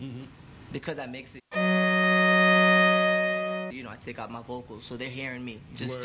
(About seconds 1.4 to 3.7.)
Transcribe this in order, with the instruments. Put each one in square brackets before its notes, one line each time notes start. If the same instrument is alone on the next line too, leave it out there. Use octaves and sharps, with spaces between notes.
[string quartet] F#3 D#5